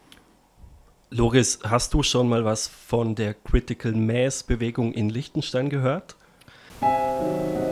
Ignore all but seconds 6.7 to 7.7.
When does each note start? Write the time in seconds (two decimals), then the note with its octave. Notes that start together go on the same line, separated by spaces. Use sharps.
6.82 C3 E5 G#5
7.19 D#3 F#3
7.55 C3 D#5 F#5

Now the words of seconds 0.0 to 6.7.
Loris, hast du schon mal was von der Critical Mass Bewegung in Liechtenstein gehört?